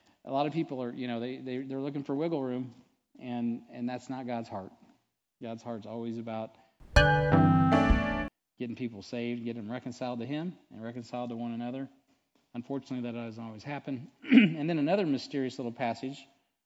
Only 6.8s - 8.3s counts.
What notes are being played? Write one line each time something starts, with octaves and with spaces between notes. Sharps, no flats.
D3 B4 D5 G#5 F#6 G6
G2 E3 C4
A3 C#4 D4
B3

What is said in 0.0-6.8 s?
a lot of people are, you know, they, they, they're looking for wiggle room and and that's not God's heart. God's heart's always about